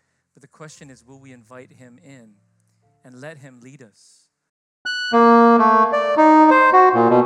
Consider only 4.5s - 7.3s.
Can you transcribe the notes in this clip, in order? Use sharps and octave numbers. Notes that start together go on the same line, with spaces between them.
F#6
A#3
A3
D5
D#4
C5
F#4
A#2
B2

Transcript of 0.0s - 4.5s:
But the question is will we invite Him in and let Him lead us